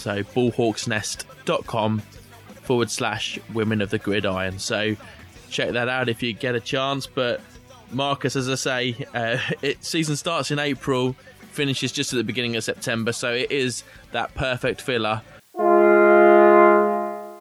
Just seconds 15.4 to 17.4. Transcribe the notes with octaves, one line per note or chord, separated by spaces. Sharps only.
G#3 F4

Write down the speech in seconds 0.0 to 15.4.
So, ballhawksnest.com forward slash Women of the Gridiron. So, check that out if you get a chance. But Marcus, as I say, uh, it season starts in April, finishes just at the beginning of September, so it is that perfect filler